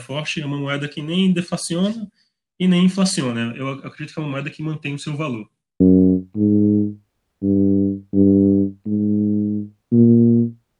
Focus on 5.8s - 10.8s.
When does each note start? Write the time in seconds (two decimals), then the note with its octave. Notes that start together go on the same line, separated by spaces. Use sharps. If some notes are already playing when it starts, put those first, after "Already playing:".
Already playing: F#2
6.37 G#2
7.43 G2
8.14 G2
8.86 G#2
9.93 A#2